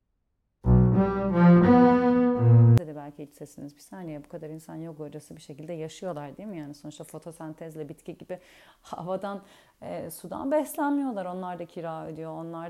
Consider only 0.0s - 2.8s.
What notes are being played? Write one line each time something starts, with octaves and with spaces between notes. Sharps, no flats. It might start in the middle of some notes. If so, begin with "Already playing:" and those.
B1
G3
F3
B3
A#2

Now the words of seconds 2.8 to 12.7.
dedi belki iç sesiniz. Bir saniye bu kadar insan yoga hocası bir şekilde yaşıyorlar değil mi? Yani sonuçta fotosentezle bitki gibi havadan e, sudan beslenmiyorlar. Onlar da kira ödüyor. Onlar